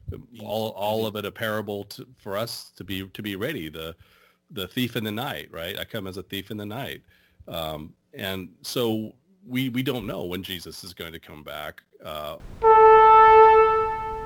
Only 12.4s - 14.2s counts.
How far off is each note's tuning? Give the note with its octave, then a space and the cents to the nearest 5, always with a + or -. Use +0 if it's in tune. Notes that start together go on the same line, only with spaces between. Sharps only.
A4 +0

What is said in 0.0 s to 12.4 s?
all all of it a parable to, for us to be to be ready. The the thief in the night right? I come as a thief in the night. Um, and so we we don't know when jesus is going to come back uh,